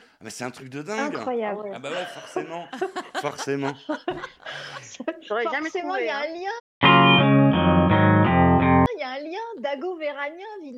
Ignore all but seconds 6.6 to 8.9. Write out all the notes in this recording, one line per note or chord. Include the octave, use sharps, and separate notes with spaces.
C#3 F#3 A#3 F4
C#3 G#3 C#4
F2 D#3 F#3
G#2 D#3 F#3
F2 C3 F3
F2 C3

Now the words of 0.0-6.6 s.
Ah, mais c'est un truc de dingue. Incroyable. Ah bah ouais, forcément. forcément. J'aurais jamais Forcément, il y a un hein. lien,